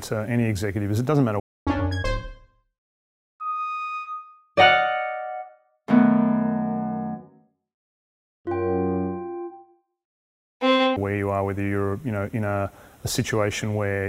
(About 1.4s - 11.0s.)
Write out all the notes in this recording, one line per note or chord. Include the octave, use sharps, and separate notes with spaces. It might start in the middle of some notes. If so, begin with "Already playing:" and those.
F2 C#4 D4
F#2
G#6
D1 C5
D#6
D5 D#5 F#5 F6 F#6
F#2 D#3 A3 B3
F#2 F4 G5
C4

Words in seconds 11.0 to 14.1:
where you are, whether you're you know in a, a situation where